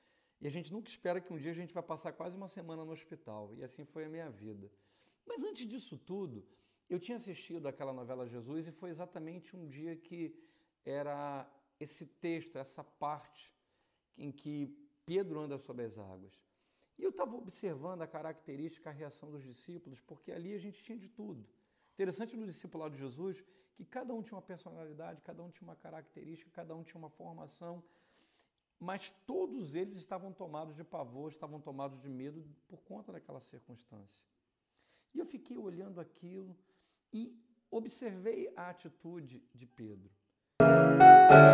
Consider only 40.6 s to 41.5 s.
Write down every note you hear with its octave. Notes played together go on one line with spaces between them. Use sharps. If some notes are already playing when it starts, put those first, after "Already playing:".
Already playing: C#3 E3 A#3
F#4
D3 G3 C#4 E4